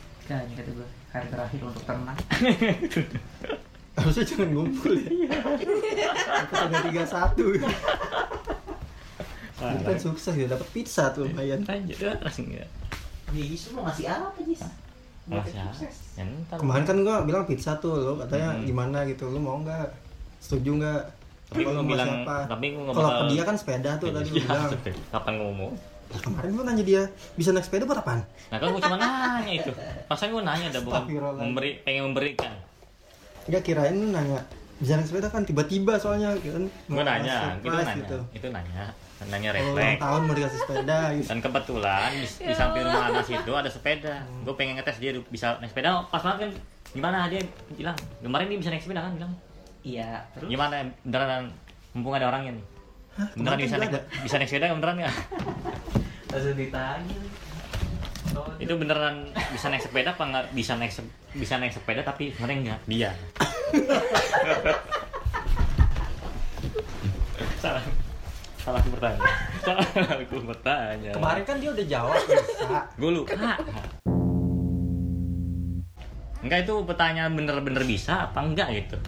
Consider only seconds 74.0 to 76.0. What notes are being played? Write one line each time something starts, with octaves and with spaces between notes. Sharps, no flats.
B1 F2